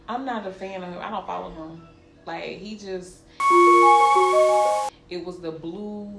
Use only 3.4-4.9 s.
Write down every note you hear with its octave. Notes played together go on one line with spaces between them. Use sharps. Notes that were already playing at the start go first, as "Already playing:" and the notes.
Already playing: C#6
F4
A#4
G#5
C5
F#4
D#5
G#5
C5